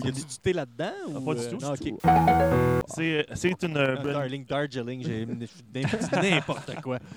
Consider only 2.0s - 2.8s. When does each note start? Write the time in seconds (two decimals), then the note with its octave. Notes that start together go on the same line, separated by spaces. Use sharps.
2.04 E2 F#5
2.16 G#5
2.27 E2 F#5
2.40 C#5
2.51 B2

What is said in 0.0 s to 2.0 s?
Y a-tu du thé là-dedans? Ah, ou, pas du euh, tout. non, ok.